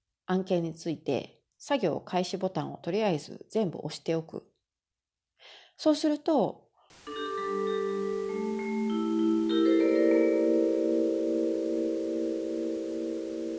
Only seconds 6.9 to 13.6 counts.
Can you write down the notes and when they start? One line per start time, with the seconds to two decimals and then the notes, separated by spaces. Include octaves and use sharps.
7.07 D4 A4
7.16 G4
7.26 A4
7.38 G3 A4
7.67 G3 G4
7.98 G3
8.29 A3
8.59 A3
8.90 E4
9.19 E4
9.49 E4 G4 A#4
9.65 A4 C5
9.80 A#3 A#4 D5
9.95 A#4 D5
10.11 A#3